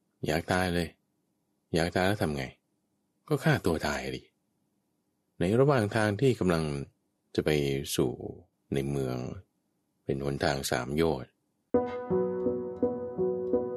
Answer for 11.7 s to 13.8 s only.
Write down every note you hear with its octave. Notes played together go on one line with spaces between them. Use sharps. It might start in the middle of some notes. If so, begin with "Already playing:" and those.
B3
F#3
B3
B3
F#3
B3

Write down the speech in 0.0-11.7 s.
อยากตายเลยอยากตายแล้วทำไงก็ฆ่าตัวตายดิในระหว่างทางที่กำลังจะไปสู่ในเมืองเป็นหนทางสามโยชน์